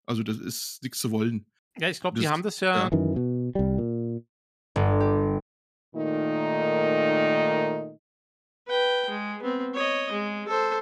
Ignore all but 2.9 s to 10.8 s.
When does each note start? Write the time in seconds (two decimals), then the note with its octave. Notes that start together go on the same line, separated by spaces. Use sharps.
2.92 F#2 D#3 E3
3.16 B2
3.55 C2 G3
3.78 A#2
4.76 G1
5.00 G4
5.96 A#2 D#3 A3 D#4
8.68 B4 G5
9.09 G#3
9.42 B3 C4
9.74 C#5 D#5
10.12 G#3
10.48 A4 C5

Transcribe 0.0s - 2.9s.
Also das ist nichts zu wollen. Ja, ich glaube, die haben das ja, ja.